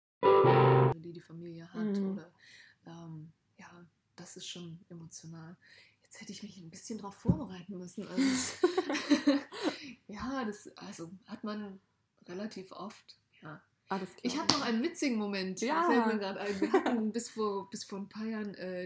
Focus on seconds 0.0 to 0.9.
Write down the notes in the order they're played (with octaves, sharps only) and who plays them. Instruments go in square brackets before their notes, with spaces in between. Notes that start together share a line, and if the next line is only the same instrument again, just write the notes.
[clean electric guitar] G4 A4 B4
C3 F#4 G4 A4 A#4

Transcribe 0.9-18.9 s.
die die Familie hat. Mhm. Oder ähm, ja, das ist schon emotional. Jetzt hätte ich mich ein bisschen darauf vorbereiten müssen. Also, ja, das also hat man relativ oft. Ja, ich habe noch einen witzigen Moment. Ja. Fällt mir gerade ein. Wir hatten bis vor, bis vor ein paar Jahren äh,